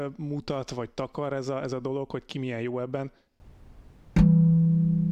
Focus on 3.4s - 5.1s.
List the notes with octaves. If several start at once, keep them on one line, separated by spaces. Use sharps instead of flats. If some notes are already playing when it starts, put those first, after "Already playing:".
E3 G3